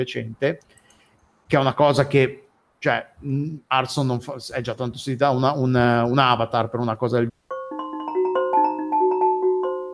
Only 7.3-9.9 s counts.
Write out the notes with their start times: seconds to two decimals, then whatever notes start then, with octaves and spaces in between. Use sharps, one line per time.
7.51 C5 C#6
7.71 D#4
7.79 C6
7.93 D#4
8.00 C6
8.08 A#5
8.15 F#4
8.25 A#5
8.35 C5 C6
8.53 D#4 A5
8.64 A#5
8.79 D#4
8.92 A5
9.00 F#4
9.11 A#5
9.21 F#4 A5
9.43 F#4
9.63 C5 C6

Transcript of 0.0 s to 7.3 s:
recente, che è una cosa che cioè Arson fa, è già tanto si dà una, un, un, avatar per una cosa del